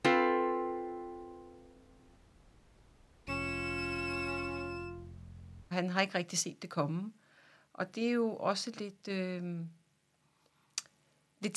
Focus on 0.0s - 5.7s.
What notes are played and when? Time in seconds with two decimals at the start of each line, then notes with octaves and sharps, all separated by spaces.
0.04 C4 F4 A4 B4
3.28 F1 C#4 F4 E7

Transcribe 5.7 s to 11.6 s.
han har ikke rigtig set det komme. Og det er jo også lidt, øh, lidt